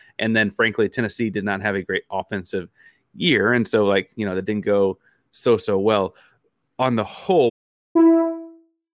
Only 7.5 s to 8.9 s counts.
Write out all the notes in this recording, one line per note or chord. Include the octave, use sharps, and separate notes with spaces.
E4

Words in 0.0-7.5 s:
And then, frankly, Tennessee did not have a great offensive year. And so, like, you know, that didn't go so, so well on the whole.